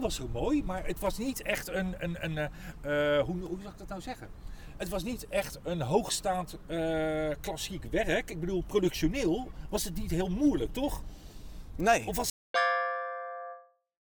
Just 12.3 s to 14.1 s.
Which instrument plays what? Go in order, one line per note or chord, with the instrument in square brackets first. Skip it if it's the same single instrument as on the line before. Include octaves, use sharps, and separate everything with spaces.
[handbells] C5 F5 D6 G#6 A6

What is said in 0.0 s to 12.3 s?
was zo mooi, maar het was niet echt een, een, een eh, eh, hoe, hoe zou ik dat nou zeggen? Het was niet echt een hoogstaand eh, klassiek werk. Ik bedoel, productioneel was het niet heel moeilijk, toch? Nee. Of was